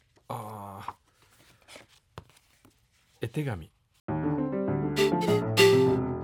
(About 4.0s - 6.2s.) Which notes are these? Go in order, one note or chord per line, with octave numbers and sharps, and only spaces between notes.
D#2
D3
C4
G3
D2
D3
A3 G4
F3
A4
A#1 G#4
A2
F3 G4
C3
E1